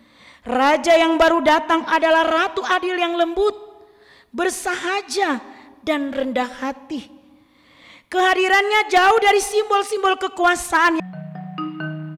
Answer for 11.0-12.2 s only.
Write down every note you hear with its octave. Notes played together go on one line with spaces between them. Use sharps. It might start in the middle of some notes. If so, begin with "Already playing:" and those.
Already playing: F#3
D#3
F#3
D#4
D#3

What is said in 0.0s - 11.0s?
Raja yang baru datang adalah ratu adil yang lembut, bersahaja dan rendah hati. Kehadirannya jauh dari simbol-simbol kekuasaan